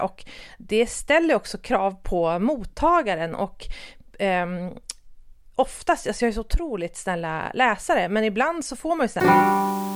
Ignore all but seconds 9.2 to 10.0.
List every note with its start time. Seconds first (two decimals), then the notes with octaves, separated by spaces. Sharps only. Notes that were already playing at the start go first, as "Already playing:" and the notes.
9.21 F#4
9.24 D4
9.28 G3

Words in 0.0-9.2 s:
Och det ställer också krav på mottagaren och eh, oftast, alltså jag är så otroligt snälla läsare, men ibland så får man ju så